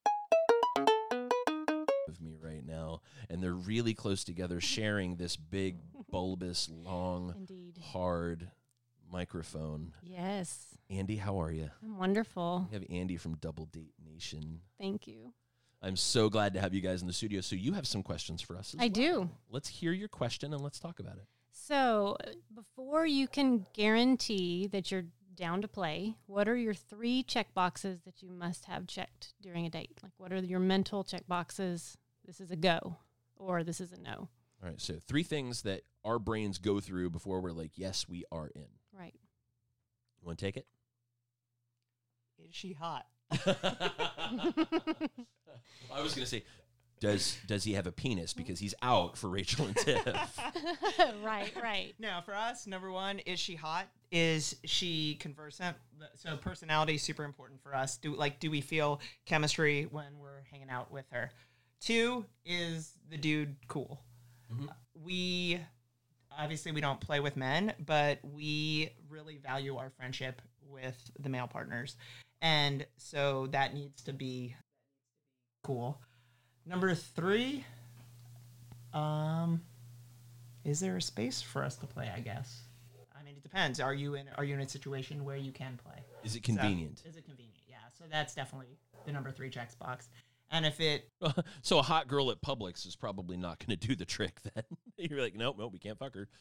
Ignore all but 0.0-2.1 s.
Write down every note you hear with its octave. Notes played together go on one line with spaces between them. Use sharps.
G#5
E5
A#4
B5
C#3
A4
B3
B4
D#4
D#4
C#5